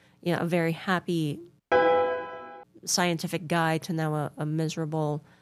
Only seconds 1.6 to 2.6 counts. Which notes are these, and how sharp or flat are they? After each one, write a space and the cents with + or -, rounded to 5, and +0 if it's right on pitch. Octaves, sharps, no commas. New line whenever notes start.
B4 +25 E5 +0 G#5 -35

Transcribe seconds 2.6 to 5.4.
scientific guy to now a, a miserable